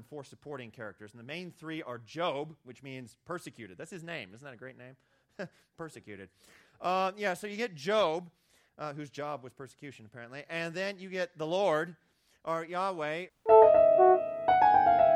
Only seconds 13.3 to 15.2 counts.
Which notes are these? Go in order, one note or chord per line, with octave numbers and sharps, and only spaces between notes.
A4 E5
D#5
E5
F#4
F#5
G#5
G5
F5
E5